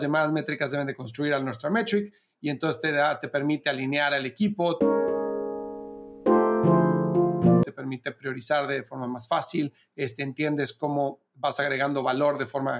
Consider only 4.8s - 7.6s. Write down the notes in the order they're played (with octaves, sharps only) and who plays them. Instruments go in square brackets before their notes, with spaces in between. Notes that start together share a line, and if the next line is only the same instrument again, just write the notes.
[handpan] G#3 C#4 D#4 A#4 C#5
G#4
A3 D#4 F4 G4 A4 C5
D3 F3 E4 G#4 C5
F4
B2 F3 A#3 F4 D5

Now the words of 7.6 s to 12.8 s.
te permite priorizar de forma más fácil, este, entiendes cómo vas agregando valor de forma